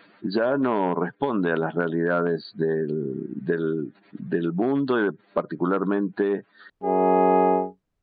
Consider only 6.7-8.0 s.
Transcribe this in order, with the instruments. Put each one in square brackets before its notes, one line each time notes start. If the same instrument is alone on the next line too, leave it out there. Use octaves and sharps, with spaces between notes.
[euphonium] F#2 [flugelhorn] G#4